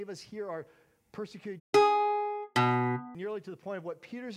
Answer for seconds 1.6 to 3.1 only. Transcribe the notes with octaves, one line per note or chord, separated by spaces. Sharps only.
G#4
B2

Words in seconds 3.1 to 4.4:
nearly to the point of what Peter's